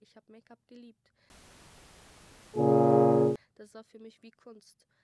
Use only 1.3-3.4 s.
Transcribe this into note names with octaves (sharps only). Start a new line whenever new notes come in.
A#2 C#3 G#4